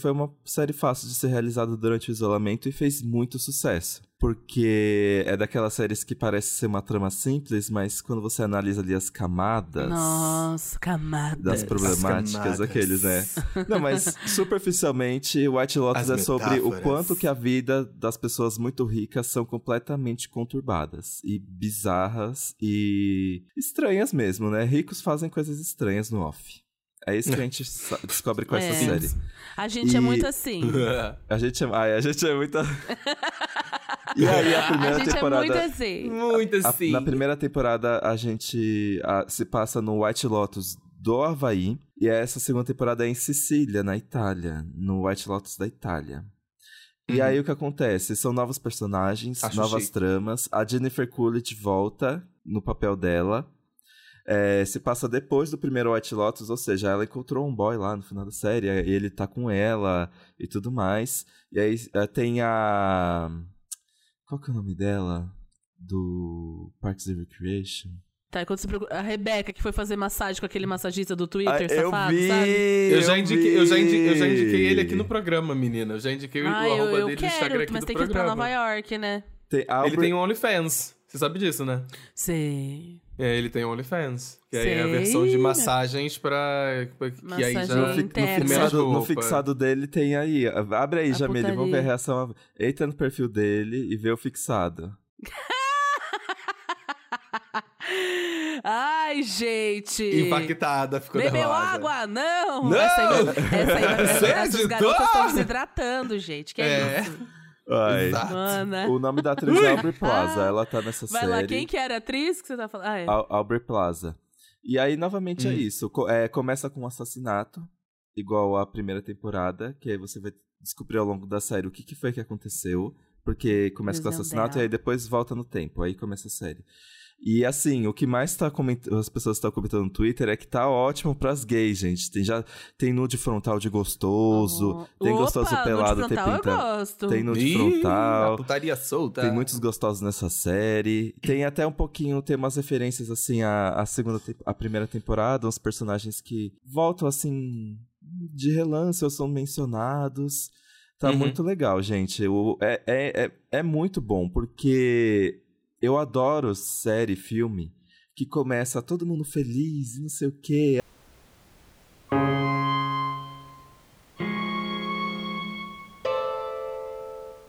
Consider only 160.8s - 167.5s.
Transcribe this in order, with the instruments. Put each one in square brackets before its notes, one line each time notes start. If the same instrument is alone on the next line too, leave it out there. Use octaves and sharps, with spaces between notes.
[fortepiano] C#3 [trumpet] C6
[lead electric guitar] F3 G#3 [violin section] C#6
[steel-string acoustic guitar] A4 C5 D5 E5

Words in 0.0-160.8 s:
Foi uma série fácil de ser realizada durante o isolamento e fez muito sucesso. Porque é daquelas séries que parece ser uma trama simples, mas quando você analisa ali as camadas Nossa, camadas. das problemáticas, camadas. aqueles, né? Não, mas superficialmente, White Lotus As é sobre o quanto que a vida das pessoas muito ricas são completamente conturbadas e bizarras e estranhas mesmo, né? Ricos fazem coisas estranhas no off. É isso que a gente descobre com essa É. série. A gente é E- muito assim. A gente é, ai, a gente é muita. e aí a primeira a gente temporada é muito assim. Muito a- assim. na primeira temporada, a gente a- se passa no White Lotus do Havaí. E essa segunda temporada é em Sicília, na Itália. No White Lotus da Itália. E Uhum. aí o que acontece? São novos personagens, Acho novas chique. tramas. A Jennifer Coolidge volta no papel dela. É, se passa depois do primeiro White Lotus, ou seja, ela encontrou um boy lá no final da série, e ele tá com ela e tudo mais. E aí é, tem a. Qual que é o nome dela? Do Parks and Recreation? Tá, quando você procura... A Rebeca, que foi fazer massagem com aquele massagista do Twitter, Ah, eu safado, vi! sabe? Eu já, indiquei, eu, já indiquei, eu já indiquei ele aqui no programa, menina. Eu já indiquei Ah, o eu, arroba eu dele no Instagram quero, aqui mas do tem que ir pra programa. Nova York, né? Tem Ele Albert- tem um OnlyFans. Você sabe disso, né? Sei. É, ele tem OnlyFans. Que aí é a versão de massagens pra. pra- que aí já. No, fi- no fixado, no fixado dele tem aí. Abre aí, A Jamile, vamos ver a reação. Entra no perfil dele e vê o fixado. Ai, gente. Impactada, ficou Bebeu nervosa. água? Não! Não! Essa aí, essa aí vai- Você essas garotas estão desidratando, gente. Que é, É. isso? Ai. O nome da atriz é Aubrey Plaza. Ela tá nessa Vai série. lá, quem que era a atriz que você tá falando? Ah, é. Al- Aubrey Plaza. E aí, novamente, é Hum. isso. Co- é, começa com um assassinato, igual a primeira temporada, que aí você vai descobrir ao longo da série o que, que foi que aconteceu. Porque começa com o assassinato e aí depois volta no tempo. Aí começa a série. E assim, o que mais tá coment... as pessoas estão comentando no Twitter é que tá ótimo pras gays, gente. Tem já tem nude frontal de gostoso, tem Opa, gostoso pelado inteiro. gosto. Tem nude Ih, frontal. a putaria solta. Tem muitos gostosos nessa série. Tem até um pouquinho, tem umas referências assim à, à segunda, te- à primeira temporada, uns personagens que voltam assim de relance ou são mencionados. Tá Uhum. muito legal, gente. O, é, é, é, é muito bom, porque eu adoro série, filme, que começa todo mundo feliz e não sei o quê.